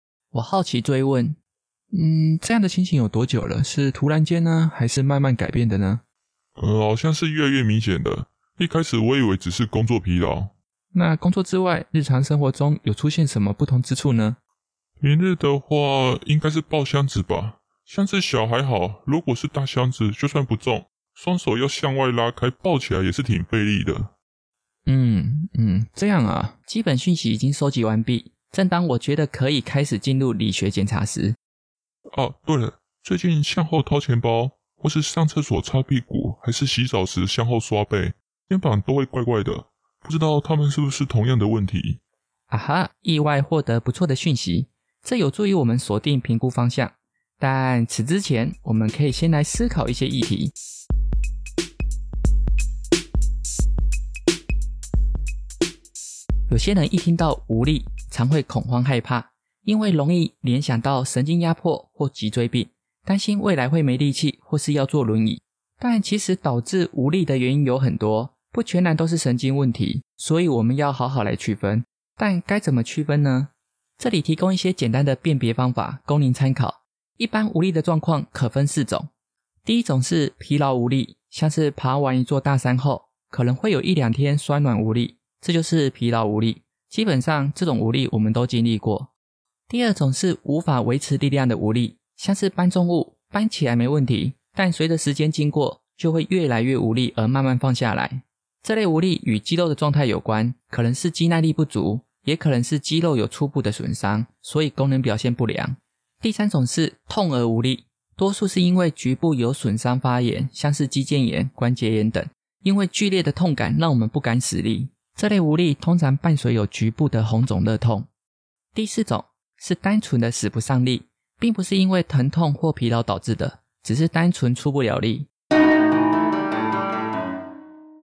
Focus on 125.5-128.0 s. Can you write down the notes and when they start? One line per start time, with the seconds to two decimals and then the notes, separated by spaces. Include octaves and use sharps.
125.51 A2 D#4 F#4
125.71 A2
125.92 E3
126.13 A3
126.32 G3
126.52 A2
126.72 G3
126.92 A2
127.13 F#2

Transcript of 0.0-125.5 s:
我好奇追问：“嗯，这样的情形有多久了？是突然间呢，还是慢慢改变的呢？”“呃，好像是越来越明显的。一开始我以为只是工作疲劳。那工作之外，日常生活中有出现什么不同之处呢？”“平日的话，应该是抱箱子吧。箱子小还好，如果是大箱子，就算不重，双手要向外拉开抱起来也是挺费力的。”嗯嗯，这样啊，基本讯息已经收集完毕。正当我觉得可以开始进入理学检查时，哦，对了，最近向后掏钱包，或是上厕所擦屁股，还是洗澡时向后刷背，肩膀都会怪怪的，不知道他们是不是同样的问题？啊哈，意外获得不错的讯息，这有助于我们锁定评估方向。但此之前，我们可以先来思考一些议题。有些人一听到无力，常会恐慌害怕，因为容易联想到神经压迫或脊椎病，担心未来会没力气或是要坐轮椅。但其实导致无力的原因有很多，不全然都是神经问题，所以我们要好好来区分。但该怎么区分呢？这里提供一些简单的辨别方法供您参考。一般无力的状况可分四种，第一种是疲劳无力，像是爬完一座大山后，可能会有一两天酸软无力。这就是疲劳无力，基本上这种无力我们都经历过。第二种是无法维持力量的无力，像是搬重物，搬起来没问题，但随着时间经过，就会越来越无力而慢慢放下来。这类无力与肌肉的状态有关，可能是肌耐力不足，也可能是肌肉有初步的损伤，所以功能表现不良。第三种是痛而无力，多数是因为局部有损伤发炎，像是肌腱炎、关节炎等，因为剧烈的痛感让我们不敢使力。这类无力通常伴随有局部的红肿热痛。第四种是单纯的使不上力，并不是因为疼痛或疲劳导致的，只是单纯出不了力。